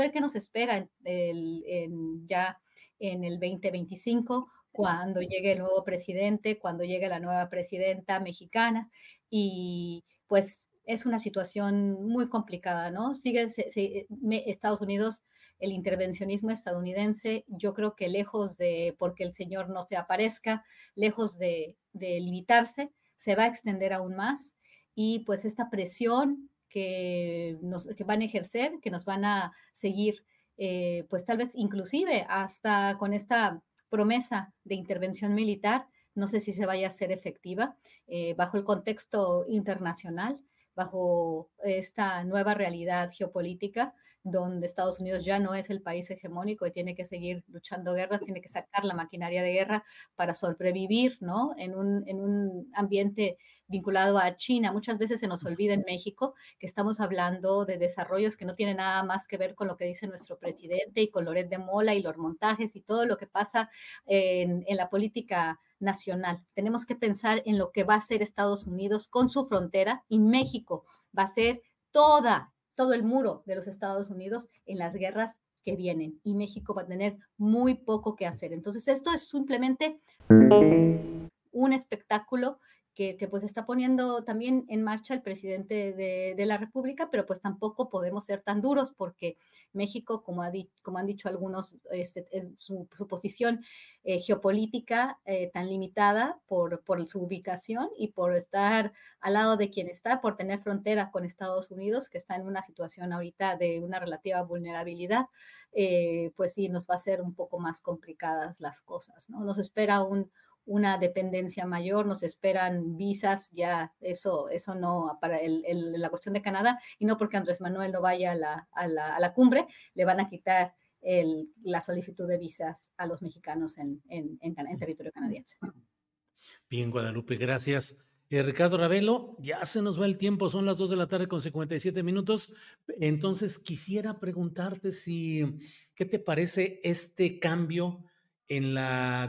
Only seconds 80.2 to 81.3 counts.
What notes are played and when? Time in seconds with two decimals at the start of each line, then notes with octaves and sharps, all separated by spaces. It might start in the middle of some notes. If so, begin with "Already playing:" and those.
80.30 A2
80.41 C3
80.51 G#3
80.61 D#3
80.71 E3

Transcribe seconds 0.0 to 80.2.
ver qué nos espera ya en el 2025 cuando llegue el nuevo presidente, cuando llegue la nueva presidenta mexicana y pues es una situación muy complicada, ¿no? Sigue Estados Unidos, el intervencionismo estadounidense, yo creo que lejos de, porque el señor no se aparezca, lejos de, limitarse, se va a extender aún más y pues esta presión que, nos, van a ejercer, que nos van a seguir, eh, pues tal vez inclusive hasta con esta promesa de intervención militar, no sé si se vaya a ser efectiva eh, bajo el contexto internacional, bajo esta nueva realidad geopolítica, donde Estados Unidos ya no es el país hegemónico y tiene que seguir luchando guerras, tiene que sacar la maquinaria de guerra para sobrevivir, ¿no? En un, en un ambiente vinculado a China. Muchas veces se nos olvida en México que estamos hablando de desarrollos que no tienen nada más que ver con lo que dice nuestro presidente y con Loret de Mola y los montajes y todo lo que pasa en, en la política nacional. Tenemos que pensar en lo que va a hacer Estados Unidos con su frontera y México va a ser toda, todo el muro de los Estados Unidos en las guerras que vienen y México va a tener muy poco que hacer. Entonces, esto es simplemente